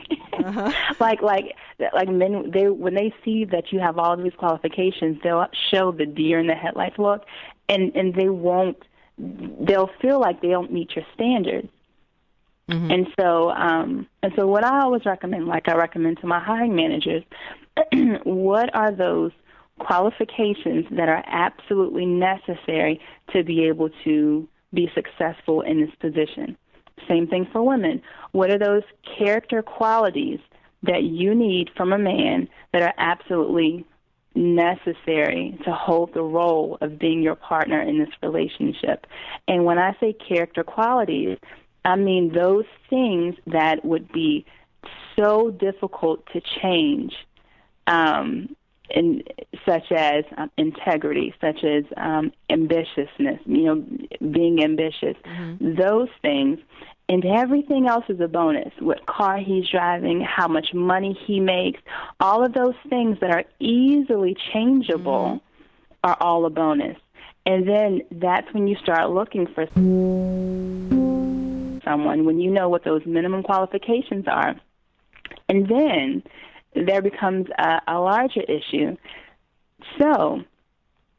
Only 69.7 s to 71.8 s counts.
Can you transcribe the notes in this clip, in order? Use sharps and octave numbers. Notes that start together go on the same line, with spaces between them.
F#3
C4